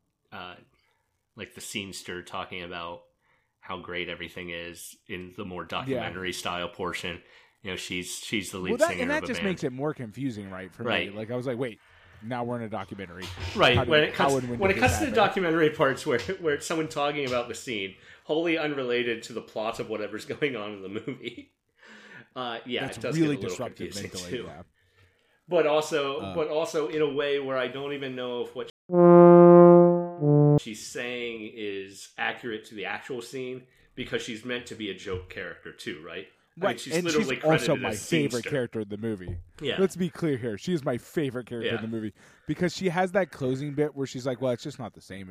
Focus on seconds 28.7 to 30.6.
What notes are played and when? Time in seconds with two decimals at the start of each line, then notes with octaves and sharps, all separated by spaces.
28.92 F3
30.20 D3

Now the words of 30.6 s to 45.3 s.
she's saying is accurate to the actual scene because she's meant to be a joke character too, right? I mean, Right, she's and literally she's also my favorite character in the movie. Yeah. Let's be clear here. She is my favorite character Yeah. in the movie because she has that closing bit where she's like, "Well, it's just not the same